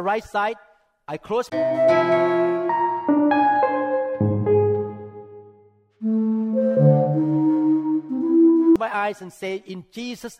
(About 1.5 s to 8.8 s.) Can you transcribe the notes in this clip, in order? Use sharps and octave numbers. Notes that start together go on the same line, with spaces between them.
C3 D#4
E5
F3 E4 F4 G#5
C#5
A#5
D4
G#5
C5
G#2
G#4
A3
C5
D3
D#4
C4
E4
E4